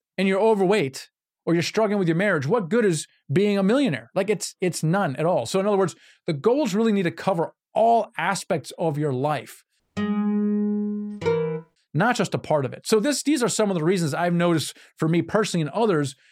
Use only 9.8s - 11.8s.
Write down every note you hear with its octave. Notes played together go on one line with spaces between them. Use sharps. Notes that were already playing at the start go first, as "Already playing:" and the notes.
G#3
E3 A#4